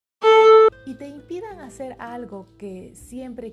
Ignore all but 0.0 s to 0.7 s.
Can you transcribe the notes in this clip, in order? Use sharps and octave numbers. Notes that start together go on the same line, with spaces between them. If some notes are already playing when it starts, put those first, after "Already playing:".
A4